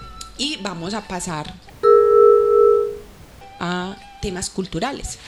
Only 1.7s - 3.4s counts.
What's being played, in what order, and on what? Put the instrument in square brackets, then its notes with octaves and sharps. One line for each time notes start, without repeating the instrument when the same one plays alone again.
[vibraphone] G#4 A#4 E6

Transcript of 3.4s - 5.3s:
a temas culturales.